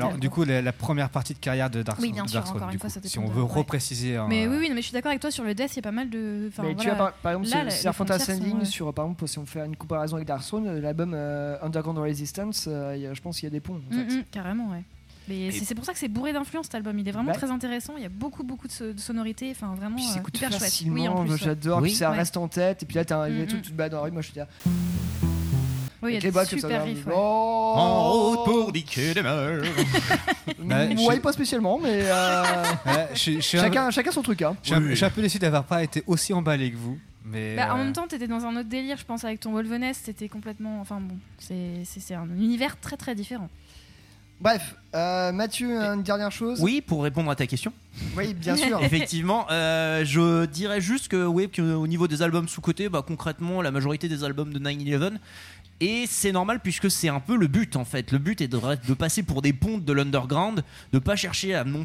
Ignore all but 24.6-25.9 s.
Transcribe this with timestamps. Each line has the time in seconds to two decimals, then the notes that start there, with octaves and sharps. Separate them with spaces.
24.66 E1 F3
24.94 E1
25.23 E2 E3
25.52 C3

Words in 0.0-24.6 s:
alors quoi. du coup, la, la première partie de carrière de Darkthrone. Oui, bien sûr, du une fois, ça Si on de- veut ouais. repréciser. en, Mais oui, oui, non, mais je suis d'accord avec toi sur le death, il y a pas mal de. Mais tu vois, par, par exemple, Là, sur frontières Ascending, sont, euh, sur, par exemple, si on fait une comparaison avec Dark Throne, euh, l'album euh, Underground Resistance, euh, il y a- je pense qu'il y a des ponts. En fait. Mm, mm, carrément, ouais. Mais c'est c'est pour ça que c'est bourré d'influence cet album. Il est vraiment Ouais. très intéressant. Il y a beaucoup, beaucoup de, so- de sonorités. Enfin, vraiment Puis euh, hyper chouette. facilement, Oui, en plus. ouais. j'adore, Oui. puis ça Ouais. reste en tête, et puis là t'as un, il y a Mm, tout, mm. tu te bats dans la rue, moi je suis là.